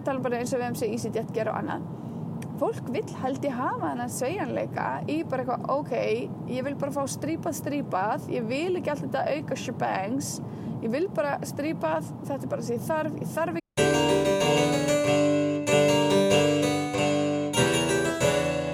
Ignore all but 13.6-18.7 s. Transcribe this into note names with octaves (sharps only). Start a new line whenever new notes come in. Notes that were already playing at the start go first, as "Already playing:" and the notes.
E2 D3 G4
A#3
G3
G3
E2 D3 A#3
B3
C#4
D4
G2 D3
G2 D3 D4
A#3
G3
G2 D3 A#3
B3
G2 D3
A#4
E2 C#3 E3 G4
A#4
G4
E4
E2 C#3 E3 D4